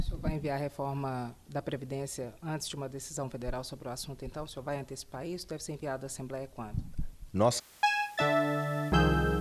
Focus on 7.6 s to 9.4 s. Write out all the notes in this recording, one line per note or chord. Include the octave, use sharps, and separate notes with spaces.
G#5 E7
D3 D4 E5 A6
C2 D#3 F3 G#4 E6 G6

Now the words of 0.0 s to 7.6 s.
O senhor vai enviar a reforma da Previdência antes de uma decisão federal sobre o assunto, então? O senhor vai antecipar isso? Deve ser enviado à Assembleia quando? Nós